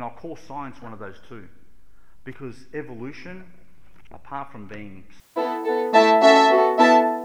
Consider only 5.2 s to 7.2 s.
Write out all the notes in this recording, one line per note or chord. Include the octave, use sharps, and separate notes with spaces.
B3 E4 A4
B3 A4
A3 E4 A4 E5 A5
C#4 F#4 A4 E5 A5
B3 F#4 A4
B3 E4 A4 E5 A5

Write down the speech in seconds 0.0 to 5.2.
I'll call science one of those too. Because evolution, apart from being